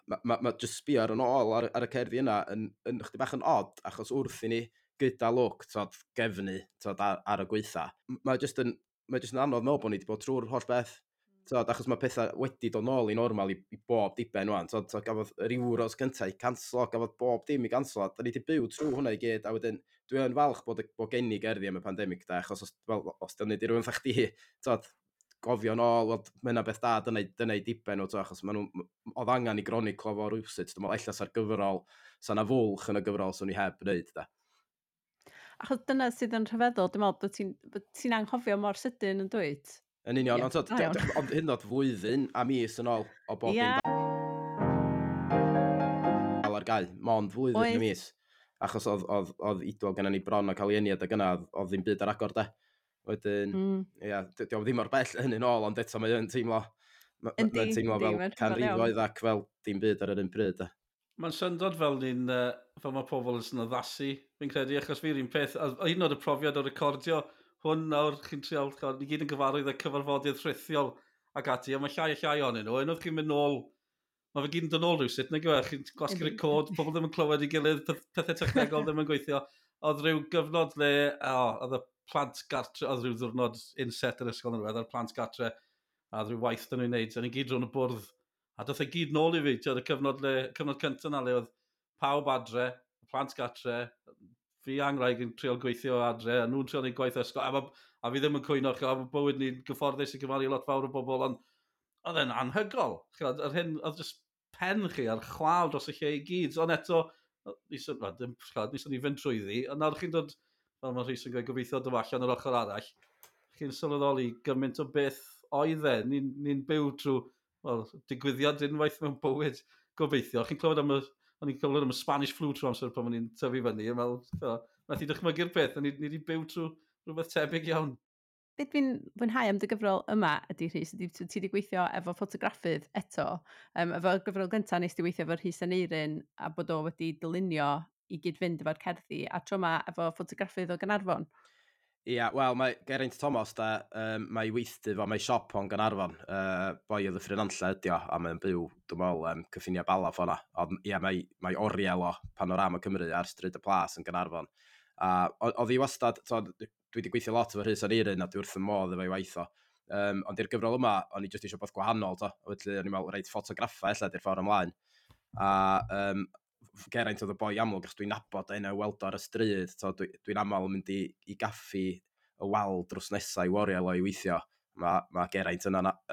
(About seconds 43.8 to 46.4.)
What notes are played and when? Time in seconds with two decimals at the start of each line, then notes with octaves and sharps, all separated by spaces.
43.84 D#3 A#3 C#4 G5 A#5
44.57 F2 C3 D#3 G#3
45.30 G2 D#3 G3 C4 D#4 F5 G#5
45.55 C#5 F5
45.80 F5 G#5
46.04 G#2 F3 C4 D#4 F5 G#5